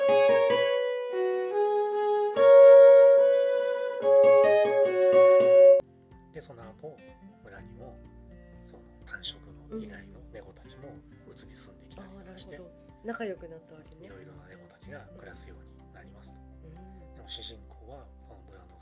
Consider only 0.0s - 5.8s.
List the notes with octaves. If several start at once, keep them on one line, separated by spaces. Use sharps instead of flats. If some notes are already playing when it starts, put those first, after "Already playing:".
Already playing: C#5
G#4
A#4
B4
F#4
G#4
G#4
A#4 C#5
B4
G#4 C#5
C#5
D#5
C#5
F#4 C#5
C#5
C#5